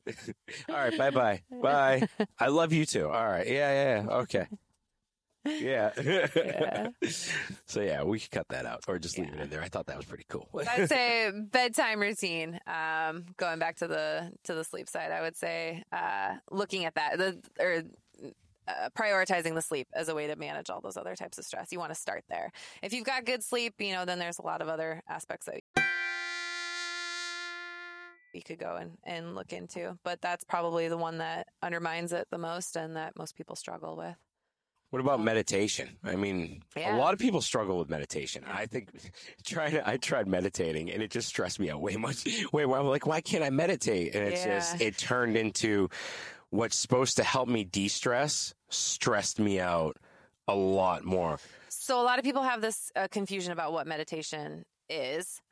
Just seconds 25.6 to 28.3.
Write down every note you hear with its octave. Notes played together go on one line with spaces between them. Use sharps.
F4 G5 B6 D7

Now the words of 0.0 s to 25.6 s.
All right, bye bye. Bye. I love you too. All right. Yeah, yeah, yeah. Okay yeah. yeah. so yeah, we could cut that out or just leave yeah. it in there. I thought that was pretty cool. I'd say bedtime routine. Um, going back to the to the sleep side, I would say uh, looking at that the or uh, prioritizing the sleep as a way to manage all those other types of stress. You want to start there. If you've got good sleep, you know, then there's a lot of other aspects that